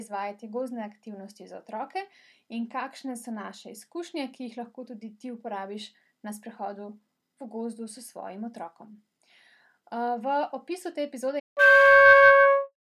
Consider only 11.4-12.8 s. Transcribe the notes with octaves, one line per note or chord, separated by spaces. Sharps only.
C#5 G6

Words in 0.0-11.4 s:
izvajati gozne aktivnosti za otroke in kakšne so naše izkušnje, ki jih lahko tudi ti uporabiš na sprehodu v gozdu s svojim otrokom. V opisu te epizode